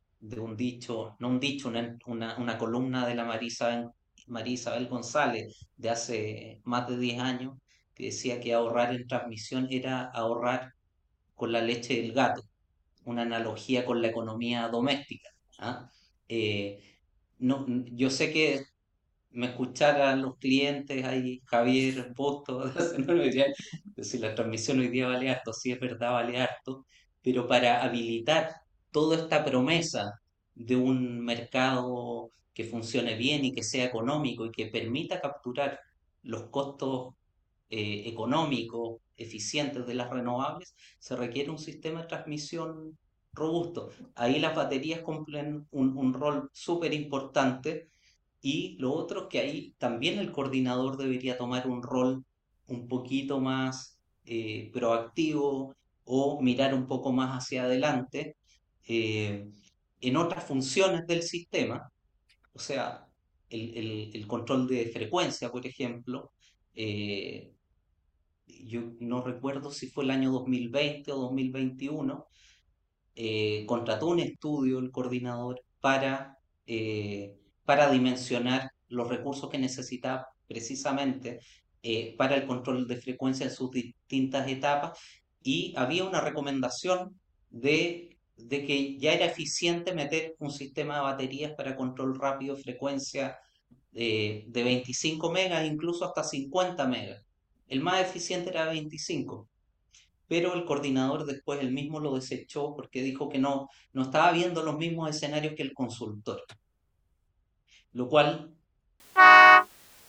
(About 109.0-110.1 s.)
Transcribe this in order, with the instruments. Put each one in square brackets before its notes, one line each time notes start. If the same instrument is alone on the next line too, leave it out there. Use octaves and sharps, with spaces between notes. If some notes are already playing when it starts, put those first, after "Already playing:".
[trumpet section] G#3 D#4 F#4